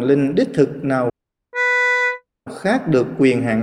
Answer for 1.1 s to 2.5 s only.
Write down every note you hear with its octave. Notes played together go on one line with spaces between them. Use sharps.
B4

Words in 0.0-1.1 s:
linh đích thực nào